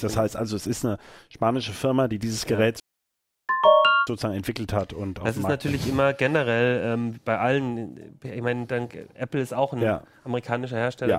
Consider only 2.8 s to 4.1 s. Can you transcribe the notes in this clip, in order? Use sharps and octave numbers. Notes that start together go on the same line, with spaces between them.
C6 A6
D5 D#5 A#5 C#6
F6 F7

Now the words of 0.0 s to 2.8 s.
Das heißt also, es ist eine spanische Firma, die dieses Gerät ja.